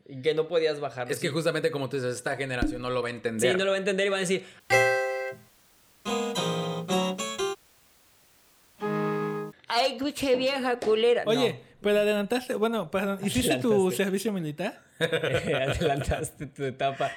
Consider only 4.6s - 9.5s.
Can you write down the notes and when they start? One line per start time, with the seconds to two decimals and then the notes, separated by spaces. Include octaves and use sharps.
4.71 G4 C5 E5
6.06 G#3 A#3 B3
6.35 A#1 E3 F3 D#4 G5 B5
6.89 D2 F#3 E4 F#4 A#5
7.19 A3 C#5 G#5
7.39 F4 G4
8.81 D#3 G#3 G#4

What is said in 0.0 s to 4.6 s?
que no podías bajar. Es que justamente como tú dices, esta generación no lo va a Sí, entender. no lo va a entender y va a decir,